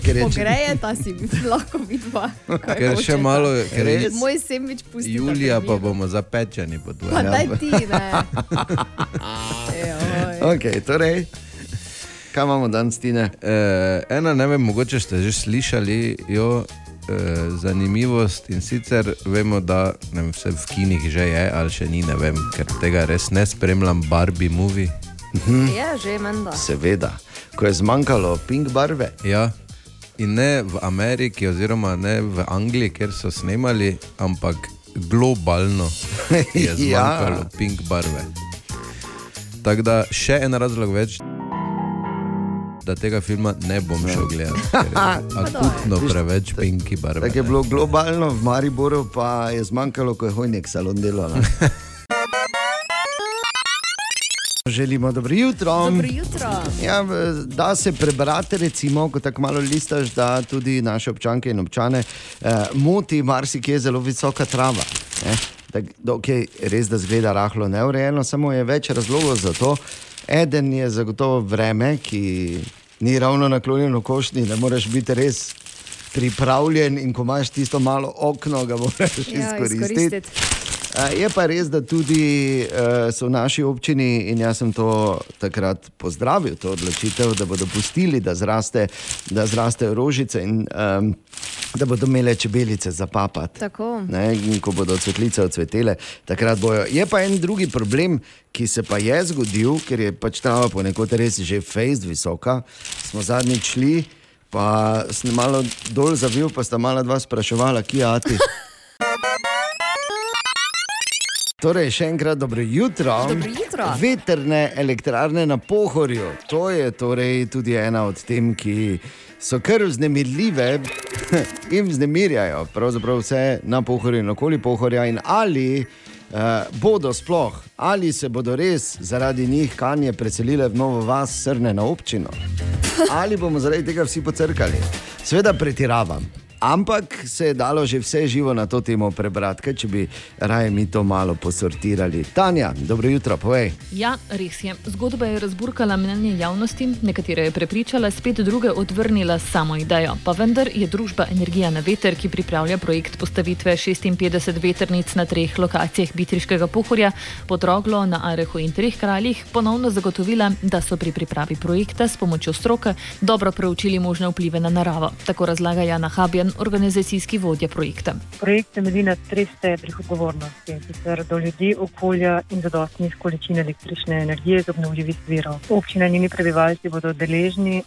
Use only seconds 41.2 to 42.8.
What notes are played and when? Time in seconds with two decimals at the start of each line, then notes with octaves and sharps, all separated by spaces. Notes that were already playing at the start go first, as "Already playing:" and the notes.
Already playing: C3 E3 G3 B3 E4
41.40 A#5
41.52 G2 E3 G3 A#3 A5 B5
41.78 G#5 A#5
42.04 G2 E3 G3 A#3 A5 B5